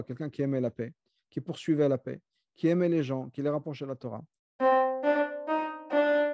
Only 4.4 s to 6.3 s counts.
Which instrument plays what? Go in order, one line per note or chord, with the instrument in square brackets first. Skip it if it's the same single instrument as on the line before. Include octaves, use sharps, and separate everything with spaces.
[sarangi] C4
D4
D#4
D4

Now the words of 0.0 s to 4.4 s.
Quelqu'un qui aimait la paix, qui poursuivait la paix, qui aimait les gens, qui les rapprochait de la Torah.